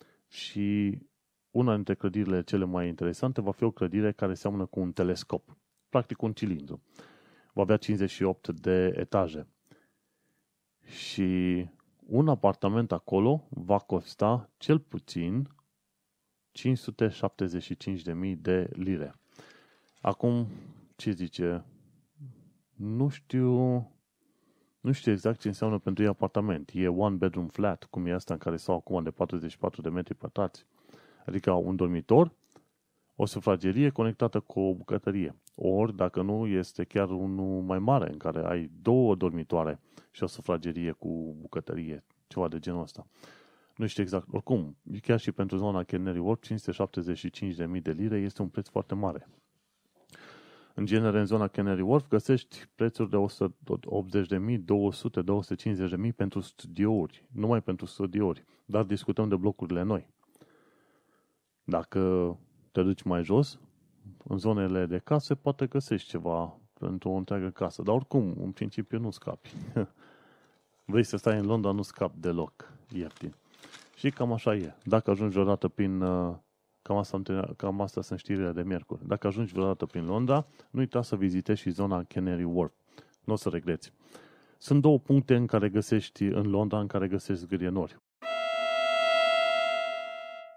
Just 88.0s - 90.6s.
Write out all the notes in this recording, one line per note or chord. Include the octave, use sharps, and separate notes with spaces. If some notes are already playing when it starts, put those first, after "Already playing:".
E5 F5